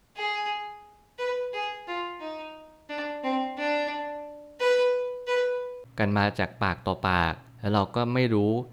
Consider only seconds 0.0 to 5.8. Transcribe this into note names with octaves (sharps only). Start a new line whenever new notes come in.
G#4
B4
G#4
F4
D#4
D4
C4
D4
B4
B4